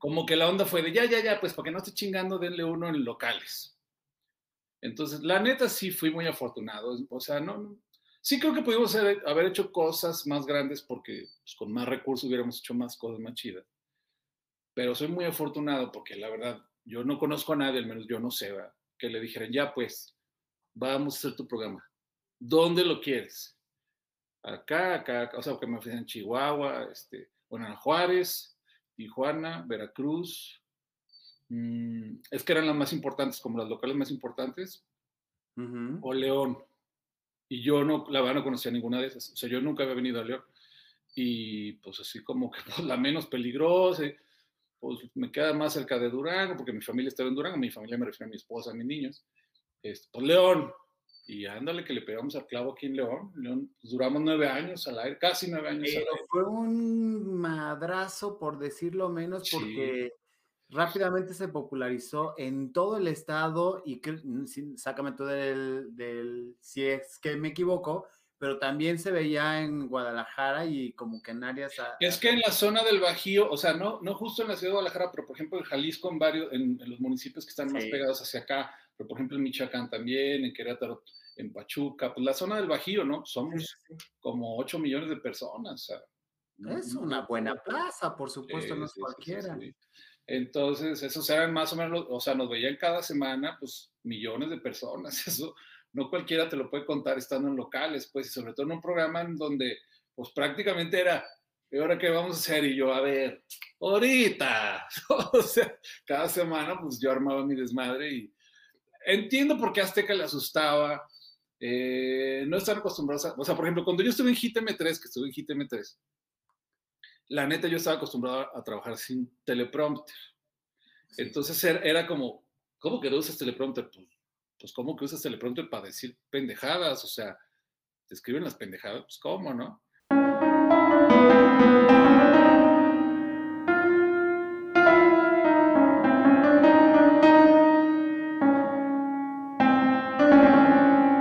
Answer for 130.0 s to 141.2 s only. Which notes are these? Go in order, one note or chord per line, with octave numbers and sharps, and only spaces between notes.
C#4
D#4
E4
D4
B3
C4
B3
C4
C#4
D4
D#4
F4
F4
E4
D#4
C#4
C4
C#4
D4
D#4
D4
D#4
C#4
C4
D4
C#4
C4
C#4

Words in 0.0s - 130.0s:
como que la onda fue de ya, ya, ya, pues para que no esté chingando, denle uno en locales. Entonces, la neta sí fui muy afortunado. O sea, no, Sí creo que pudimos haber, hecho cosas más grandes porque pues, con más recursos hubiéramos hecho más cosas más chidas. Pero soy muy afortunado porque la verdad, yo no conozco a nadie, al menos yo no sé, que le dijeran, ya pues, vamos a hacer tu programa. ¿Dónde lo quieres? Acá, acá, o sea, que me ofrecen Chihuahua, este, bueno, Juárez, Tijuana, Veracruz. Mm, es que eran las más importantes, como las locales más importantes. O León. Y yo no, la verdad, no conocía ninguna de esas. O sea, yo nunca había venido a León. Y pues así como que pues, la menos peligrosa, pues me queda más cerca de Durango, porque mi familia estaba en Durango, mi familia me refiero a mi esposa, a mis niños. Este, pues León. Y ándale que le pegamos al clavo aquí en León. León pues, duramos nueve años al aire, casi nueve años Pero Fue un madrazo, por decirlo menos, porque rápidamente se popularizó en todo el estado y que, sácame tú del, del, si es que me equivoco, pero también se veía en Guadalajara y como que en áreas... Es que en la zona del Bajío, o sea, no, no justo en la ciudad de Guadalajara, pero por ejemplo en Jalisco, en varios, en, los municipios que están más pegados hacia acá, pero por ejemplo en Michoacán también, en Querétaro, en Pachuca, pues la zona del Bajío, ¿no? Somos como 8 millones de personas. Sea, es una buena plaza, por supuesto, no es cualquiera. Entonces, esos eran más o menos, o sea, nos veían cada semana, pues, millones de personas. Eso no cualquiera te lo puede contar estando en locales, pues, y sobre todo en un programa en donde, pues, prácticamente era, ¿y ahora qué vamos a hacer? Y yo, a ver, ahorita. o sea, cada semana, pues, yo armaba mi desmadre y entiendo por qué Azteca le asustaba. Eh, no están acostumbrados a, o sea, por ejemplo, cuando yo estuve en GTM3, que estuve en GTM3, la neta yo estaba acostumbrado a trabajar sin teleprompter. Entonces era como, ¿cómo que no usas teleprompter? Pues, pues ¿cómo que usas teleprompter para decir pendejadas? O sea, te escriben las pendejadas, pues ¿cómo, no?